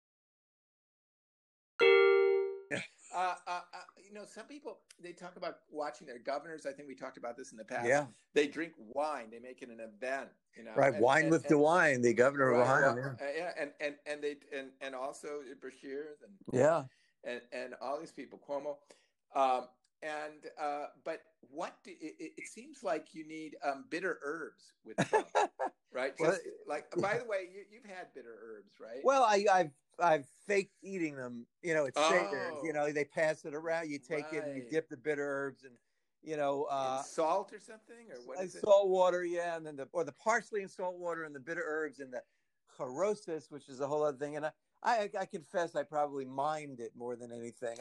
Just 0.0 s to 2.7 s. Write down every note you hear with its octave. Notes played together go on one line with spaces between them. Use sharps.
G4 A#4 F6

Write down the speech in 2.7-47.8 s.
Yeah. Uh, uh, uh, you know, some people they talk about watching their governors. I think we talked about this in the past. Yeah, they drink wine. They make it an event. You know, right? And, wine and, with and, DeWine, the governor right, of Ohio. Yeah. yeah, and and and they and and also Beshear and yeah, and and all these people, Cuomo. Um, and uh, but what do, it, it, seems like you need um, bitter herbs with right? Just, well, like by the way, you, have had bitter herbs, right? Well, i I, have I've faked eating them. You know, it's oh, You know, they pass it around. You take right. it and you dip the bitter herbs and you know uh, salt or something or what is salt it? water, yeah, and then the or the parsley and salt water and the bitter herbs and the charoses, which is a whole other thing. And I, I, I confess, I probably mined it more than anything.